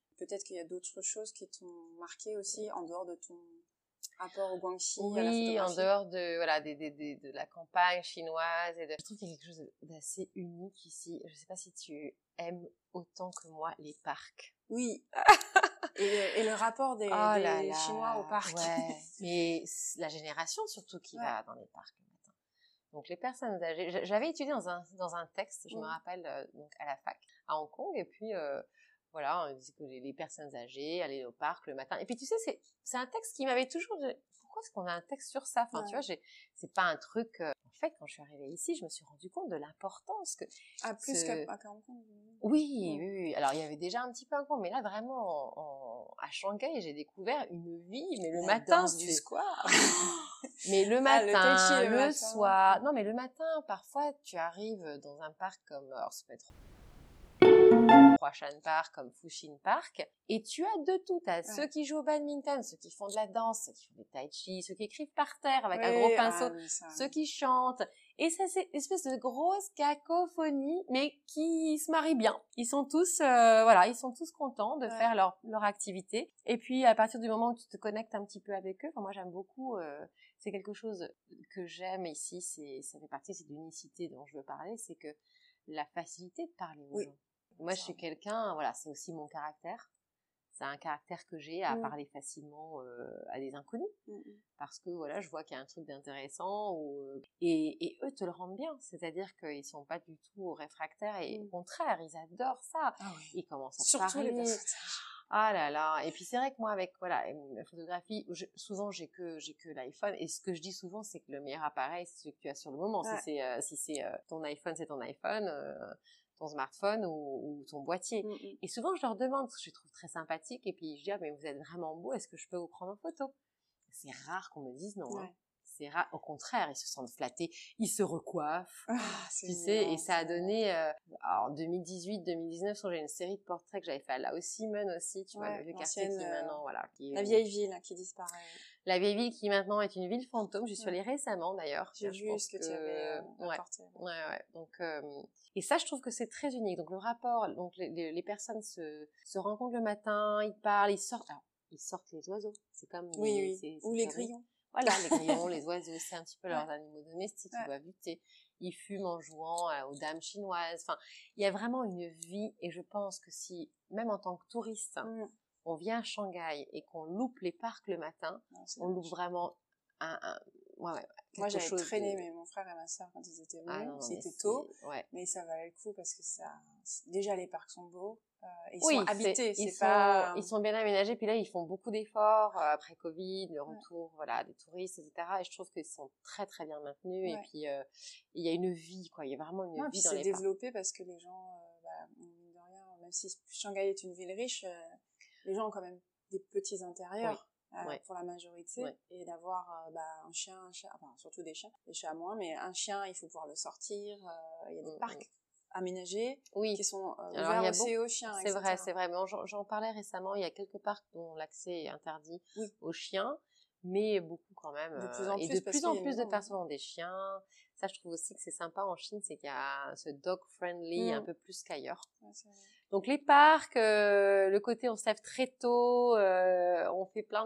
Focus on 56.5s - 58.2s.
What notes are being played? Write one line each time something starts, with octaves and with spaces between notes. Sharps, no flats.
F#4 A4
A#3
C#4 F5 A5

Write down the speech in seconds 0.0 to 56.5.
Peut-être qu'il y a d'autres choses qui t'ont marqué aussi en dehors de ton rapport au Guangxi, à la Oui, en dehors de voilà des, des, des- de la campagne chinoise et de... je trouve qu'il y a quelque chose d'assez unique ici. Je sais pas si tu aimes autant que moi les parcs. Oui. et, le, et le rapport des, Oh des là là, Chinois au parc. Ouais. Mais la génération surtout qui Ouais. va dans les parcs le matin. Donc les personnes âgées, j'avais étudié dans un dans un texte, je me Mm. rappelle euh, donc à la fac à Hong Kong et puis euh, voilà, on disait que les, les personnes âgées allaient au parc le matin. Et puis tu sais c'est c'est un texte qui m'avait toujours dit, pourquoi est-ce qu'on a un texte sur ça? Enfin Ouais. tu vois, c'est pas un truc euh, fait quand je suis arrivée ici, je me suis rendu compte de l'importance que Ah, plus Ce- qu'à Hong Kong. oui, oui, oui. Alors, il y avait déjà un petit peu un coin, mais là, vraiment, en, en- à Shanghai, j'ai découvert une vie, mais le La matin, du square. mais le Ah, le matin, le, le matin. soir. Non, mais le matin, parfois, tu arrives dans un parc comme, alors, ça peut être